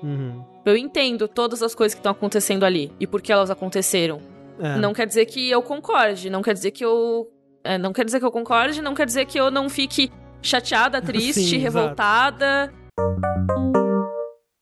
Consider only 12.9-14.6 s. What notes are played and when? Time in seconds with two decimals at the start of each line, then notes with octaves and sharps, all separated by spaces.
12.98 F#2 A#4 D5
13.17 F#2
13.23 D5 F#5
13.36 F#2
13.49 C5 D#5
13.56 C4
13.74 G3 A#4 D5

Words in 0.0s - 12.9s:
Uhum. Eu entendo todas as coisas que estão acontecendo ali e por que elas aconteceram. É. Não quer dizer que eu concorde, não quer dizer que eu. é, não quer dizer que eu concorde, não quer dizer que eu não fique chateada, triste, Sim, exato. revoltada.